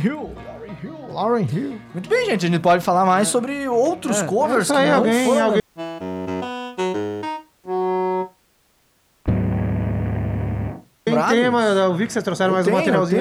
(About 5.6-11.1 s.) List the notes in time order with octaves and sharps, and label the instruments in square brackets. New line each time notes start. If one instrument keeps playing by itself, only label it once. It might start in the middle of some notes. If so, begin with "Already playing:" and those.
[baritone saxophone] E3
F#2
F#2
B3
F#3
G#2
D#4
[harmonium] F#3
[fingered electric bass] D2 G#2 B2 F#3